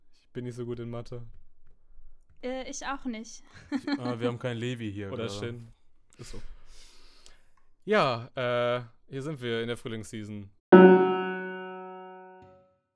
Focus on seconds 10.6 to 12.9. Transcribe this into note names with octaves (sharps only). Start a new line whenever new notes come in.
F#3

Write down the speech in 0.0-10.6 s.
Ich bin nicht so gut in Mathe. Äh, ich auch nicht. ah, wir haben keinen Levi hier. Oder, oder Shin. Ist so. Ja, äh, hier sind wir in der Frühlingsseason.